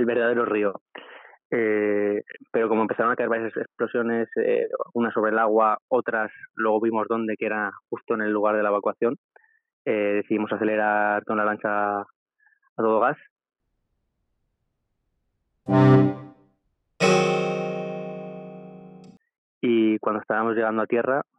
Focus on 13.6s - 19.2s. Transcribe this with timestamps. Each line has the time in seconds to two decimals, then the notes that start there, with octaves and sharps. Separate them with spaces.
15.69 G2 C3
17.01 D#3 F3 F#3 G#3 C4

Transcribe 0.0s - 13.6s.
verdadero río. Eh, pero como empezaron a caer varias explosiones, eh, unas sobre el agua, otras luego vimos dónde, que era justo en el lugar de la evacuación, eh, decidimos acelerar con la lancha a todo gas